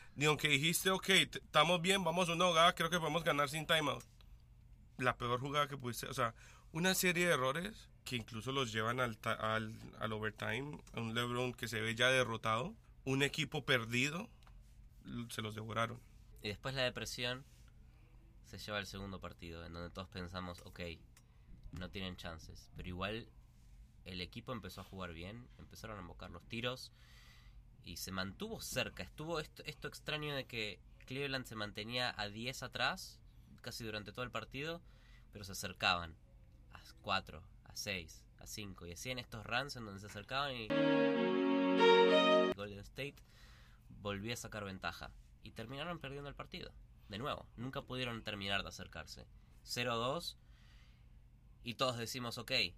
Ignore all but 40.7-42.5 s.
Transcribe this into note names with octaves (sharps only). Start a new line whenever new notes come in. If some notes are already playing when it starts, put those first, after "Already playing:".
Already playing: D#3 A#3 C#4
F#3 A#3 C#4
A#4
D#5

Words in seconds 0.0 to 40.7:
ni aunque dijiste, ok, estamos bien, vamos a una jugada, creo que podemos ganar sin timeout. La peor jugada que pudiste, o sea, una serie de errores que incluso los llevan al, al, al overtime, a un LeBron que se ve ya derrotado, un equipo perdido, se los devoraron. Y después la depresión se lleva al segundo partido, en donde todos pensamos, ok, no tienen chances. Pero igual el equipo empezó a jugar bien, empezaron a embocar los tiros y se mantuvo cerca. Estuvo esto, esto extraño de que Cleveland se mantenía a 10 atrás casi durante todo el partido, pero se acercaban a 4, a 6, a 5 y hacían estos runs en donde se acercaban y